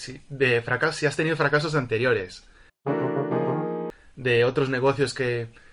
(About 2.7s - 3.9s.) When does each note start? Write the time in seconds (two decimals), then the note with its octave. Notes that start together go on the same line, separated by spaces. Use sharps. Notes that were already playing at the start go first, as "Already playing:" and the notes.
2.86 C#3 E3 A3 D4 F#4 A#4
3.01 C3
3.16 C#3
3.31 C3 F3 A#3 D#4 G#4
3.39 C#3
3.46 C3
3.54 D#3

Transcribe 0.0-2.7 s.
de fracasos, si has tenido fracasos anteriores?